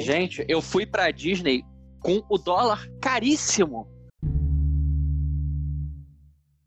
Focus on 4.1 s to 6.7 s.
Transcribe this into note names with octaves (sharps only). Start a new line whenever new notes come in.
D2 C#3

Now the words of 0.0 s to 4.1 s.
Gente, eu fui pra Disney com o dólar caríssimo